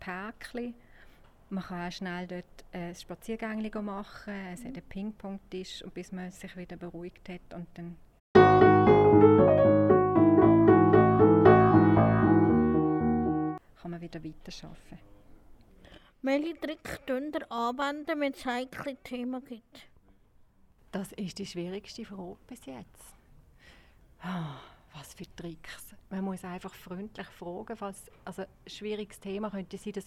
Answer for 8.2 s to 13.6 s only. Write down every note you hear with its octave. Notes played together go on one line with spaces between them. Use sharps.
G#1 F#4
G#2 D#3 F#4
G#1 G#4
G#4
G#2 D#3
A4
G#1 C#5
D#5
C#5
G#2 D#3
G#1 F#4
G#2 D#3 E4
F#4
A1 E4
G#2 E3 F#4
A1 F#4
G#2 E3 A4
A1 F#4
G#2 E3
A1
G#2 E3
D#2
D#3
D#2
D#3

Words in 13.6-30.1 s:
kann man wieder weiterarbeiten. Welche Tricks könnt ihr anwenden, wenn es heikle Themen gibt? Das ist die schwierigste Frage bis jetzt. Ah, was für Tricks. Man muss einfach freundlich fragen. Falls, also ein schwieriges Thema könnte sein, dass